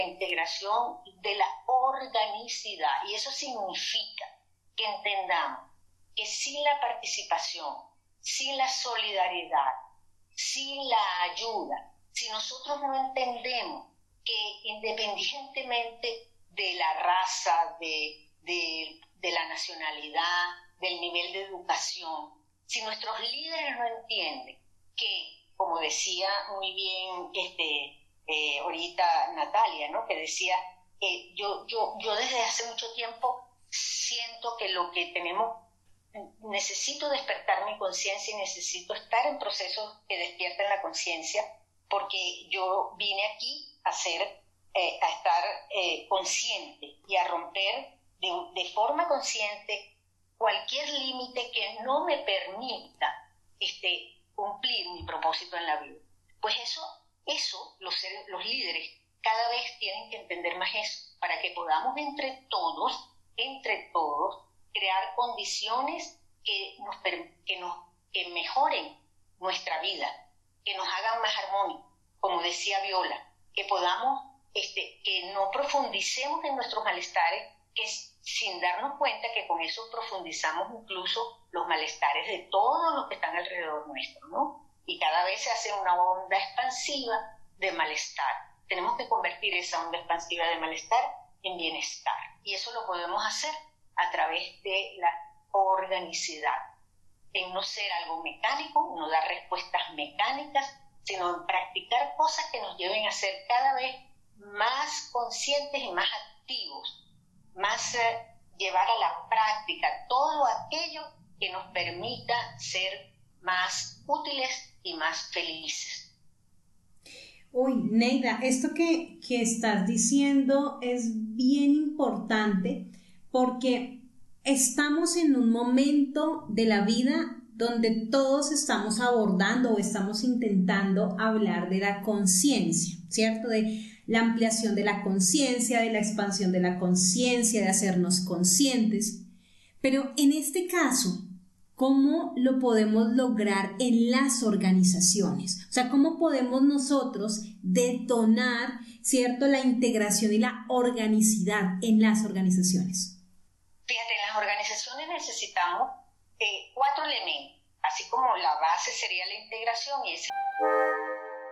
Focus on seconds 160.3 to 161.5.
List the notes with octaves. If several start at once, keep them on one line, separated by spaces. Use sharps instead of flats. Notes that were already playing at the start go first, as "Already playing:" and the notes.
Already playing: G5
D#4 A4 C5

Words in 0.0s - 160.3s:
integración de la organicidad. Y eso significa que entendamos que sin la participación, sin la solidaridad, sin la ayuda, si nosotros no entendemos que independientemente de la raza, de, la nacionalidad, del nivel de educación, si nuestros líderes no entienden que, como decía muy bien este, eh, ahorita Natalia, ¿no? que decía, eh, yo, yo, yo desde hace mucho tiempo siento que lo que tenemos necesito despertar mi conciencia y necesito estar en procesos que despierten la conciencia porque yo vine aquí a ser, eh, a estar eh, consciente y a romper de, forma consciente cualquier límite que no me permita este, cumplir mi propósito en la vida. Pues eso, eso los, los líderes cada vez tienen que entender más eso, para que podamos entre todos, entre todos, crear condiciones que nos, que nos que mejoren nuestra vida, que nos hagan más armónicos, como decía Viola, que podamos, este, que no profundicemos en nuestros malestares, que sin darnos cuenta que con eso profundizamos incluso los malestares de todos los que están alrededor nuestro, ¿no? Y cada vez se hace una onda expansiva de malestar. Tenemos que convertir esa onda expansiva de malestar en bienestar. Y eso lo podemos hacer a través de la organicidad, en no ser algo mecánico, no dar respuestas mecánicas, sino en practicar cosas que nos lleven a ser cada vez más conscientes y más activos, más eh, llevar a la práctica todo aquello que nos permita ser más útiles y más felices. Uy, Neida, esto que, que estás diciendo es bien importante porque estamos en un momento de la vida donde todos estamos abordando o estamos intentando hablar de la conciencia, ¿cierto? De la ampliación de la conciencia, de la expansión de la conciencia, de hacernos conscientes. Pero en este caso, ¿cómo lo podemos lograr en las organizaciones? O sea, ¿cómo podemos nosotros detonar, ¿cierto?, la integración y la organicidad en las organizaciones. Fíjate, en las organizaciones necesitamos eh, cuatro elementos, así como la base sería la integración y ese